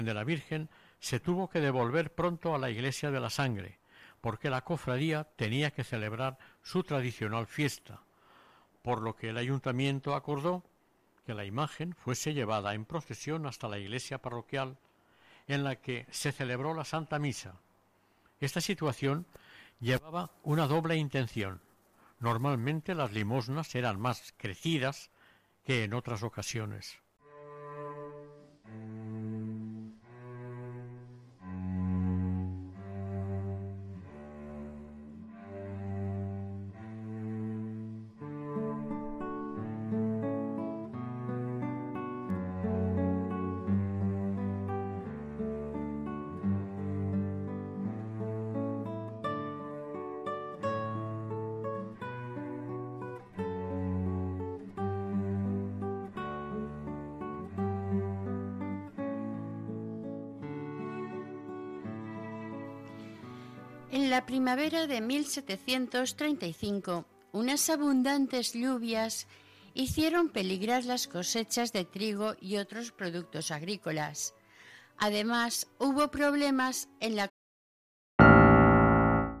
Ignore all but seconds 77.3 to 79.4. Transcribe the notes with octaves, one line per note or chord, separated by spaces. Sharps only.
A1 D#2 F6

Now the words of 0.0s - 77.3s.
de la Virgen se tuvo que devolver pronto a la iglesia de la sangre, porque la cofradía tenía que celebrar su tradicional fiesta, por lo que el ayuntamiento acordó que la imagen fuese llevada en procesión hasta la iglesia parroquial en la que se celebró la Santa Misa. Esta situación llevaba una doble intención. Normalmente las limosnas eran más crecidas que en otras ocasiones. Primavera de 1735, unas abundantes lluvias hicieron peligrar las cosechas de trigo y otros productos agrícolas. Además, hubo problemas en la